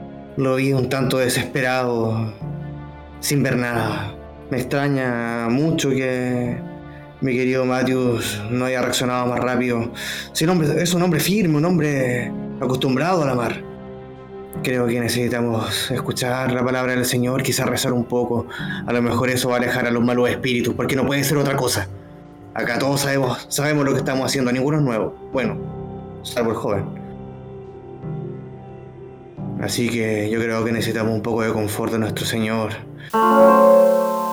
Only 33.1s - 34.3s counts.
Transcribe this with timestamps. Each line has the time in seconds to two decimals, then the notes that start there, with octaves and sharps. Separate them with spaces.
33.13 A3
33.22 F4
33.31 C#4
33.39 F#3
33.48 C5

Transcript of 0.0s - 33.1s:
lo vi un tanto desesperado, sin ver nada. Me extraña mucho que mi querido Matthews no haya reaccionado más rápido. Si hombre, es un hombre firme, un hombre acostumbrado a la mar. Creo que necesitamos escuchar la palabra del Señor, quizás rezar un poco. A lo mejor eso va a alejar a los malos espíritus, porque no puede ser otra cosa. Acá todos sabemos, sabemos lo que estamos haciendo, ninguno es nuevo. Bueno, salvo el joven. Así que yo creo que necesitamos un poco de confort de nuestro Señor